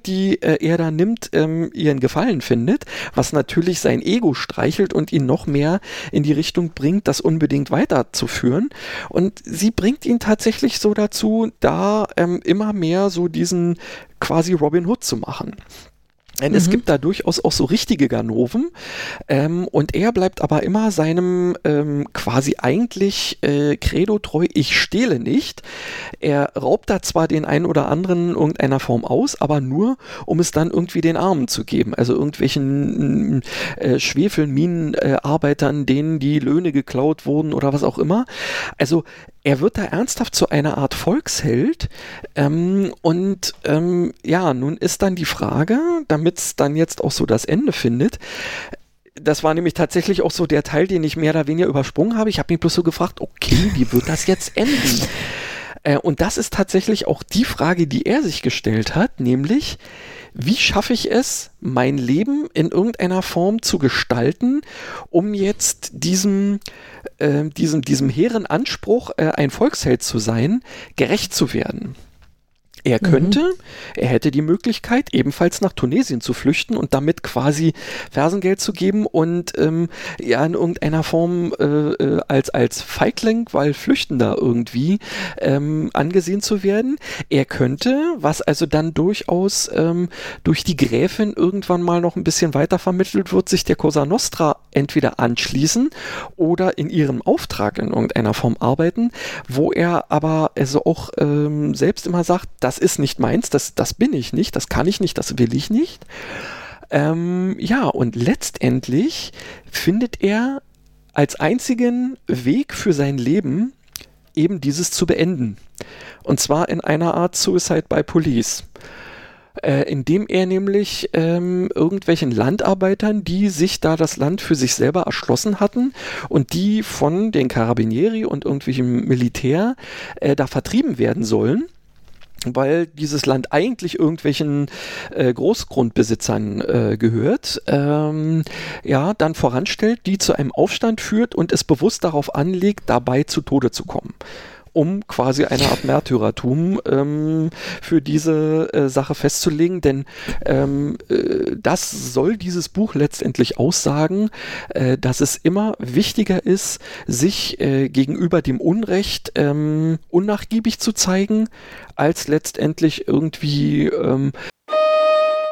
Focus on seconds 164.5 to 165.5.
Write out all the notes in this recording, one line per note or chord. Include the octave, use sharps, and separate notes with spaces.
D#5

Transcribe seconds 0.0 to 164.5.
die äh, er da nimmt, ähm, ihren Gefallen findet, was natürlich sein Ego streichelt und ihn noch mehr in die Richtung bringt, das unbedingt weiterzuführen. Und sie bringt ihn tatsächlich so dazu, da ähm, immer mehr so diesen quasi Robin Hood zu machen. Denn mhm. es gibt da durchaus auch so richtige Ganoven. Ähm, und er bleibt aber immer seinem ähm, quasi eigentlich äh, Credo treu, ich stehle nicht. Er raubt da zwar den einen oder anderen in irgendeiner Form aus, aber nur, um es dann irgendwie den Armen zu geben. Also irgendwelchen äh, Schwefelminenarbeitern, äh, denen die Löhne geklaut wurden oder was auch immer. Also er wird da ernsthaft zu einer Art Volksheld. Ähm, und ähm, ja, nun ist dann die Frage, damit es dann jetzt auch so das Ende findet, das war nämlich tatsächlich auch so der Teil, den ich mehr oder weniger übersprungen habe. Ich habe mich bloß so gefragt, okay, wie wird das jetzt enden? Äh, und das ist tatsächlich auch die Frage, die er sich gestellt hat, nämlich, wie schaffe ich es, mein Leben in irgendeiner Form zu gestalten, um jetzt diesem, äh, diesem, diesem hehren Anspruch, äh, ein Volksheld zu sein, gerecht zu werden. Er könnte, mhm. er hätte die Möglichkeit, ebenfalls nach Tunesien zu flüchten und damit quasi Fersengeld zu geben und ähm, ja in irgendeiner Form äh, äh, als, als Feigling, weil Flüchtender irgendwie ähm, angesehen zu werden. Er könnte, was also dann durchaus ähm, durch die Gräfin irgendwann mal noch ein bisschen weiter vermittelt wird, sich der Cosa Nostra entweder anschließen oder in ihrem Auftrag in irgendeiner Form arbeiten, wo er aber also auch ähm, selbst immer sagt, ist nicht meins, das, das bin ich nicht, das kann ich nicht, das will ich nicht. Ähm, ja, und letztendlich findet er als einzigen Weg für sein Leben eben dieses zu beenden. Und zwar in einer Art Suicide by Police äh, indem er nämlich ähm, irgendwelchen Landarbeitern, die sich da das Land für sich selber erschlossen hatten und die von den Carabinieri und irgendwelchem Militär äh, da vertrieben werden sollen, weil dieses Land eigentlich irgendwelchen äh, Großgrundbesitzern äh, gehört, ähm, ja, dann voranstellt, die zu einem Aufstand führt und es bewusst darauf anlegt, dabei zu Tode zu kommen. Um quasi eine Art Märtyrertum ähm, für diese äh, Sache festzulegen, denn ähm, äh, das soll dieses Buch letztendlich aussagen, äh, dass es immer wichtiger ist, sich äh, gegenüber dem Unrecht ähm, unnachgiebig zu zeigen, als letztendlich irgendwie ähm,